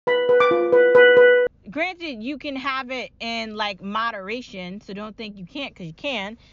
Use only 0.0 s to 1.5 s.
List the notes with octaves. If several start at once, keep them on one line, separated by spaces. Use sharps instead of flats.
B4 B5
B4
D6
F4
B4
B4
B4